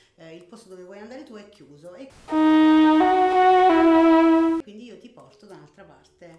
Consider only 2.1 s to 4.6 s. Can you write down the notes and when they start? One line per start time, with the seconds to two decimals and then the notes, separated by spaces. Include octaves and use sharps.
2.32 D#4
3.00 F#4
3.35 F#4
3.69 E4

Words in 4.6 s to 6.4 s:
quindi io ti porto da un'altra parte.